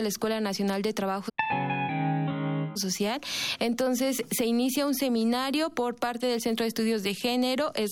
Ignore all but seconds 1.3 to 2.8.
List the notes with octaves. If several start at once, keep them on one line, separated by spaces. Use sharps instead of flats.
A5
C#3 F#3 B3 G#5
G#5
D#3 G#3 C#4 G5
D#3 G#3 C#4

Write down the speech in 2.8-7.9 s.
Social. Entonces, se inicia un seminario por parte del Centro de Estudios de Género, es